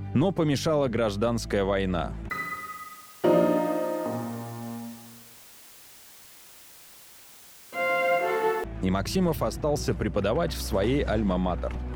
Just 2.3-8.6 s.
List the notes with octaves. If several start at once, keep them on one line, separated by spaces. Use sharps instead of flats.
D#6 B6
F3 A#3 D4 D#4 F4
A#2
C5 F5
F#4 A4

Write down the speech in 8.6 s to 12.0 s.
и Максимов остался преподавать в своей альма-матер.